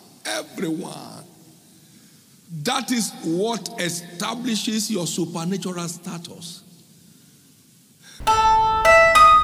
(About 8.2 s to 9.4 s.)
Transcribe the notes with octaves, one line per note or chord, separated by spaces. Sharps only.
A4
E5
D#6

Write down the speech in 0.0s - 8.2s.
Everyone. That is what establishes your supernatural status.